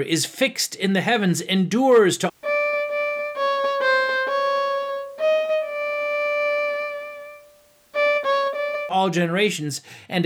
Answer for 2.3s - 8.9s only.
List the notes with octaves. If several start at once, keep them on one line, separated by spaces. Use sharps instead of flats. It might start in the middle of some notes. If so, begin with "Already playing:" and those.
D5
D5
C#5
C5
C#5
D#5
D5
D5
C#5
D5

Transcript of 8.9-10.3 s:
all generations. And